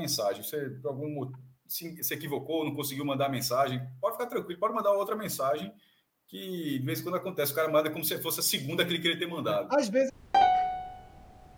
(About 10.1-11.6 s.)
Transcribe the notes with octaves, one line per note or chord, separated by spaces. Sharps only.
G5
F#5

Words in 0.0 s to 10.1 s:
mensagem, você por algum se, se equivocou, não conseguiu mandar a mensagem, pode ficar tranquilo, pode mandar outra mensagem, que de vez em quando acontece, o cara manda como se fosse a segunda que ele queria ter mandado. Às vezes